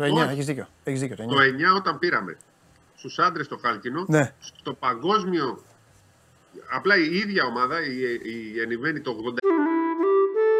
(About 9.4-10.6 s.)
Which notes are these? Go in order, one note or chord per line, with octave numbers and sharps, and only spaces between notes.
G4
E4
D4
E4
E4
G4
A4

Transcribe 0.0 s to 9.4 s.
Το 9, έχεις δίκιο. Έχεις δίκιο. Το 9. το 9 όταν πήραμε στους άντρες το χάλκινο, ναι. στο παγκόσμιο. Απλά η ίδια ομάδα, η, η Ενημένη το